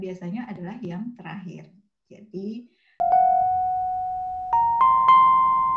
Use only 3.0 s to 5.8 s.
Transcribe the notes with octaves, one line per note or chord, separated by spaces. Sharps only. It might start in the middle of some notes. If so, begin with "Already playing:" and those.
Already playing: F5 F#5
F#5
A#5
C6
C6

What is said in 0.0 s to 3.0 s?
biasanya adalah yang terakhir. Jadi